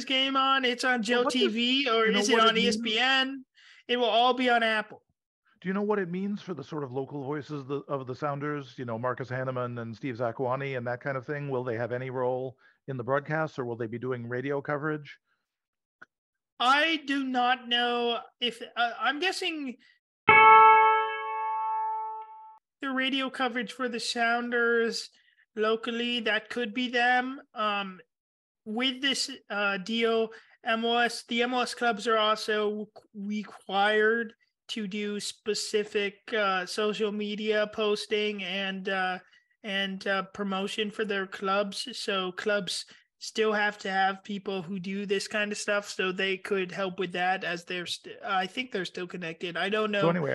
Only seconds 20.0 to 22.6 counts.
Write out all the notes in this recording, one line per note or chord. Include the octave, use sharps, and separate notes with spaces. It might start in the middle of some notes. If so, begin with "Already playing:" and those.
A4 C#5